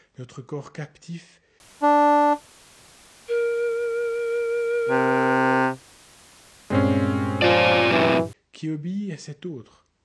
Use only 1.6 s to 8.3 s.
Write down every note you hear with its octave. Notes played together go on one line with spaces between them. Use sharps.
D4
A#4
C3
G2 A#2 G#3 C4 C#4 C7
F3 F4 D5
F#2 C3 E3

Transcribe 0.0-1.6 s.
notre corps captif,